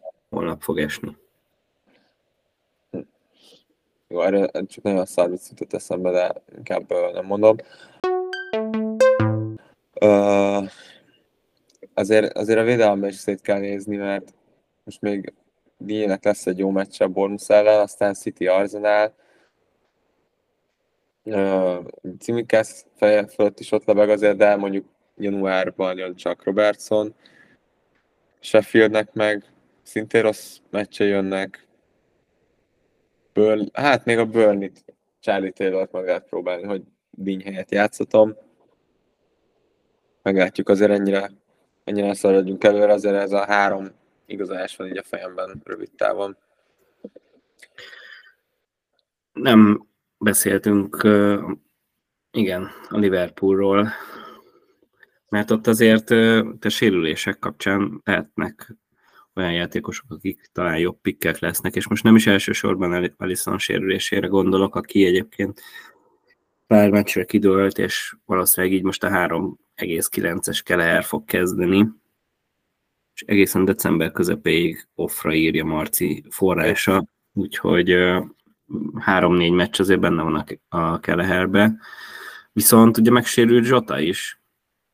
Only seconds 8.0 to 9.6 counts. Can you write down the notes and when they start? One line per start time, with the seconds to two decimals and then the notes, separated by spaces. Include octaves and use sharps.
8.04 F#4
8.33 G6
8.53 A3
8.74 A3
9.01 C5
9.20 A2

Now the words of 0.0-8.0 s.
Holnap fog esni. Jó, erre csak nagyon szar jutott eszembe, de inkább nem mondom.